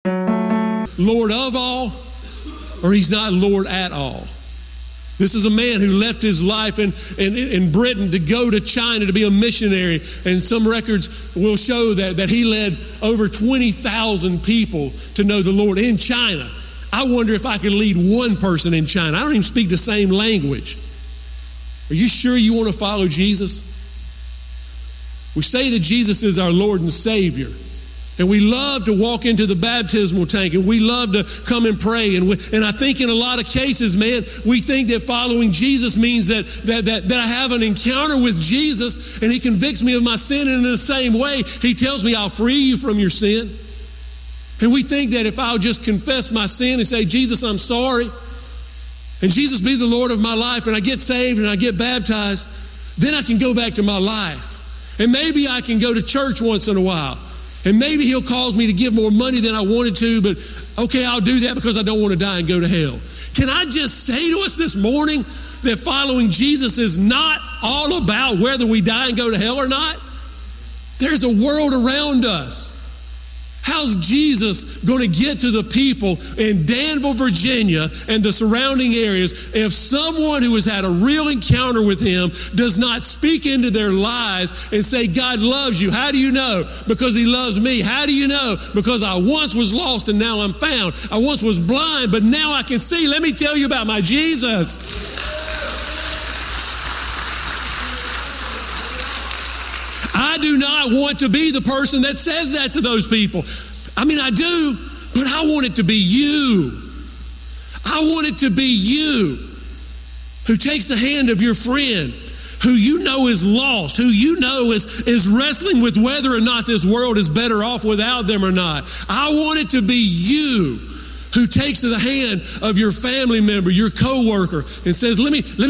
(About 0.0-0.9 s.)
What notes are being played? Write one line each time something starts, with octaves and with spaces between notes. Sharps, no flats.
F#3
A3
A3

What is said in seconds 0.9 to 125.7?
Lord of all or he's not Lord at all. This is a man who left his life in, in, in, Britain to go to China to be a missionary. And some records will show that, that he led over 20,000 people to know the Lord in China. I wonder if I could lead one person in China. I don't even speak the same language. Are you sure you want to follow Jesus? We say that Jesus is our Lord and Savior. And we love to walk into the baptismal tank and we love to come and pray. And, we, and I think in a lot of cases, man, we think that following Jesus means that, that, that, that I have an encounter with Jesus and he convicts me of my sin. And in the same way, he tells me, I'll free you from your sin. And we think that if I'll just confess my sin and say, Jesus, I'm sorry, and Jesus be the Lord of my life, and I get saved and I get baptized, then I can go back to my life. And maybe I can go to church once in a while. And maybe he'll cause me to give more money than I wanted to, but okay, I'll do that because I don't want to die and go to hell. Can I just say to us this morning that following Jesus is not all about whether we die and go to hell or not? There's a world around us How's Jesus going to get to the people in Danville, Virginia and the surrounding areas if someone who has had a real encounter with him does not speak into their lives and say, God loves you? How do you know? Because he loves me. How do you know? Because I once was lost and now I'm found. I once was blind, but now I can see. Let me tell you about my Jesus. I do not want to be the person that says that to those people. I mean, I do, but I want it to be you. I want it to be you who takes the hand of your friend who you know is lost, who you know is, is wrestling with whether or not this world is better off without them or not. I want it to be you who takes the hand of your family member, your coworker, and says, let me, let